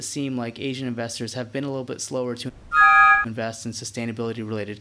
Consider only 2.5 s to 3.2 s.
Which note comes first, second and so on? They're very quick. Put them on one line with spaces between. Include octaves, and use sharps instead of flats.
F6 D#6 G#6 G5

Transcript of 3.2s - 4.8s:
invest in sustainability related